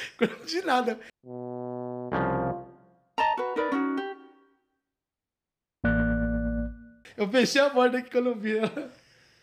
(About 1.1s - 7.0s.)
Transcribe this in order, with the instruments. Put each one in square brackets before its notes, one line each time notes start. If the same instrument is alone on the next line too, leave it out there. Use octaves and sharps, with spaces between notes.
[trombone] B2
[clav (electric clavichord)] C2 C#3 F3 [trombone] F4
[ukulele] D#5 A5 A#5
F#4 B4
D#4 A#4 B4 D5
C#4 D#4 E4 F#4
G4
[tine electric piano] A1 A#3 D5 F#6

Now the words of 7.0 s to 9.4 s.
Eu fechei a porta aqui quando eu vi ela.